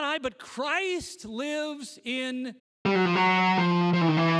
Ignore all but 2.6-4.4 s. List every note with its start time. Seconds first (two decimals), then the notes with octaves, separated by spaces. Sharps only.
2.86 G3
2.95 F#3
3.05 F3
3.15 F#3
3.58 F3
3.93 F3
4.01 E3
4.08 D#3
4.17 E3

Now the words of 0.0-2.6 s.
I, but Christ lives in